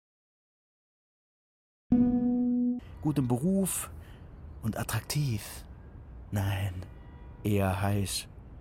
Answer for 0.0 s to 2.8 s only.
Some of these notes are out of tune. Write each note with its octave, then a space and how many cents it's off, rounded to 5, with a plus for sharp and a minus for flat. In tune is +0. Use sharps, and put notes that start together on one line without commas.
B3 -15